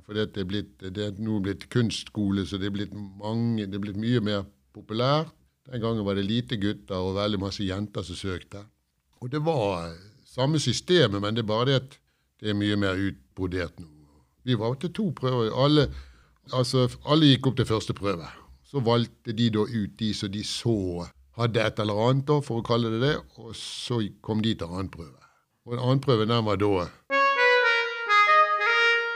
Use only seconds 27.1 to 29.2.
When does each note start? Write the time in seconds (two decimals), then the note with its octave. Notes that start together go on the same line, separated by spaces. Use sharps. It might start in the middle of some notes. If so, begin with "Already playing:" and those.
27.11 C#5
27.37 B4
27.63 A#4
28.09 G#4
28.28 D#5
28.60 G#4
28.67 A#4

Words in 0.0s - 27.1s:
For det er, blitt, det er nå blitt kunstskole, så det er blitt, mange, det er blitt mye mer populært. Den gangen var det lite gutter og veldig masse jenter som søkte. Og det var samme systemet, men det er bare det at det er mye mer utbrodert nå. Vi var til to prøver. Alle, altså, alle gikk opp til første prøve. Så valgte de da ut de som de så hadde et eller annet, da, for å kalle det det, og så kom de til annen prøve. Og en annen prøve den var da